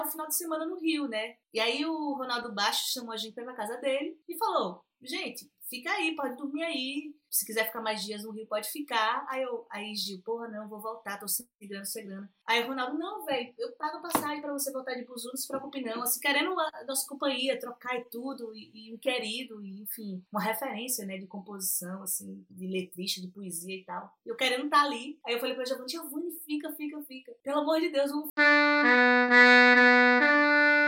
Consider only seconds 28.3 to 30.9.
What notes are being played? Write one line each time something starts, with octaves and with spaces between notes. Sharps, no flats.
D4
B3
B3
B3
D4